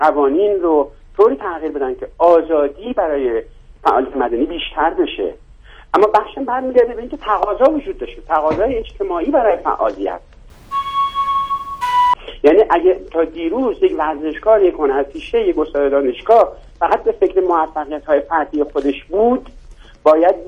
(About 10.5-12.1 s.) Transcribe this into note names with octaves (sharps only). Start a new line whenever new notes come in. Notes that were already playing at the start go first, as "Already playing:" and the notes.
C#6
B5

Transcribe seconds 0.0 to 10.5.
قوانین رو طوری تغییر بدن که آزادی برای فعالیت مدنی بیشتر بشه. اما بخش برمیگرده به اینکه تقاضا وجود داشته. تقاضای اجتماعی برای فعالیت.